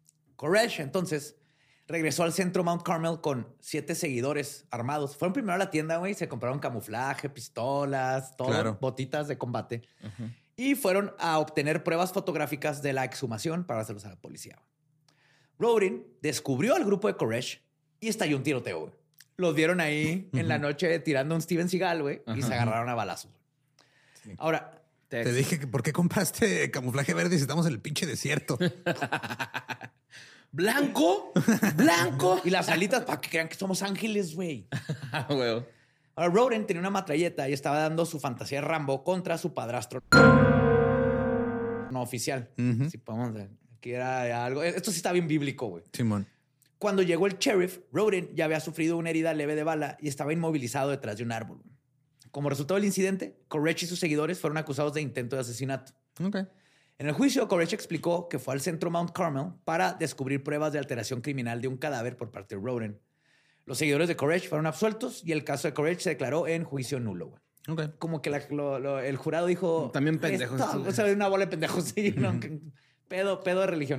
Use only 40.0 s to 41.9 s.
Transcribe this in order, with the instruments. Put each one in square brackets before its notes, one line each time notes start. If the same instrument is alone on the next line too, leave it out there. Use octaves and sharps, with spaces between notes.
[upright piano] G#1 A2 C3 [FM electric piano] D2 C5 [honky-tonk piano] A#3 B3 [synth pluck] F6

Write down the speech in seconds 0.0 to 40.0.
Koresh entonces regresó al centro Mount Carmel con siete seguidores armados. Fueron primero a la tienda, güey, se compraron camuflaje, pistolas, todo, Claro. botitas de combate. Y fueron a obtener pruebas fotográficas de la exhumación para hacerlos a la policía. Rodin descubrió al grupo de Koresh y estalló un tiroteo, güey. Los vieron ahí en la noche tirando un Steven Seagal, güey, y se agarraron a balazos. Ahora, Te dije que por qué compraste camuflaje verde si estamos en el pinche desierto. ¿Blanco? ¿Blanco? y las alitas para que crean que somos ángeles, güey. Ah, güey. Ahora, Roden tenía una matralleta y estaba dando su fantasía de Rambo contra su padrastro